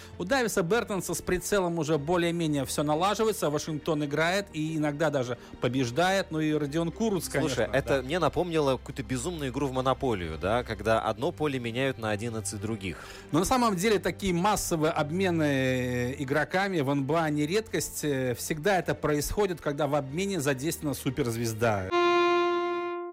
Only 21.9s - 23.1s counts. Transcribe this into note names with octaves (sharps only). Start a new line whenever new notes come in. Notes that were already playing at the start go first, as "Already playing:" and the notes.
Already playing: F4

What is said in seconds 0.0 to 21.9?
У Дависа Бертонса с прицелом уже более-менее все налаживается. Вашингтон играет и иногда даже побеждает. Ну и Родион Куруц, конечно. Слушай, это мне напомнило какую-то безумную игру в монополию, да, когда одно поле меняют на 11 других. Но на самом деле такие массовые обмены э, игроками в НБА не редкость. Э, всегда это происходит происходит, когда в обмене задействована суперзвезда.